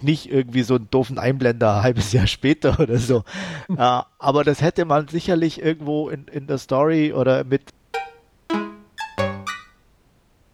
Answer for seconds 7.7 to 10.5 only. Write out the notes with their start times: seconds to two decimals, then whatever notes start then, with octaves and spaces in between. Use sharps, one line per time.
7.94 A#4 G5 D#7
8.50 G#3 E4
8.98 A5 G#6 A6
9.18 G2 C#5 C#6
9.47 D6 D#6 F#6 A#6 B6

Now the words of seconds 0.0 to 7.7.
nicht irgendwie so einen doofen Einblender ein halbes Jahr später oder so. äh, aber das hätte man sicherlich irgendwo in, in der Story oder mit